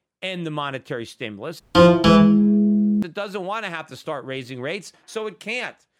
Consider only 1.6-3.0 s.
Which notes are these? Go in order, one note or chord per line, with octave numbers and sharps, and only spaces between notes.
F3 E4
E3 G#3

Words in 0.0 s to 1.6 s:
end the monetary stimulus.